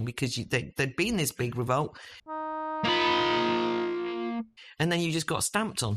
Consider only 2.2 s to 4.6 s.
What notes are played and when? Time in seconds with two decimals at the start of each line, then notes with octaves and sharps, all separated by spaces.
2.29 D#4
2.85 A#3 F4 B5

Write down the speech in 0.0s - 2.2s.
because you, there, there'd been this big revolt,